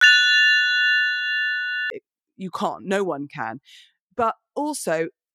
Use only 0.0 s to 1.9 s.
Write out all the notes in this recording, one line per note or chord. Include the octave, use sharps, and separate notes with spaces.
F#6 A6 F7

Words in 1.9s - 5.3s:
you can't. No one can. But also,